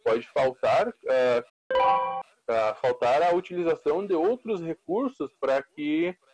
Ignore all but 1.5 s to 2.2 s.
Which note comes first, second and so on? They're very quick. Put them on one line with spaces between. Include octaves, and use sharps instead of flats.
C5 B5 G5 C#6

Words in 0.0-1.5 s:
Pode faltar,